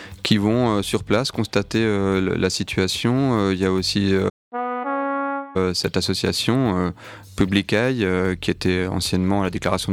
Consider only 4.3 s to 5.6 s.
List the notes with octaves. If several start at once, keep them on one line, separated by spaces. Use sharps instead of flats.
B3
C#4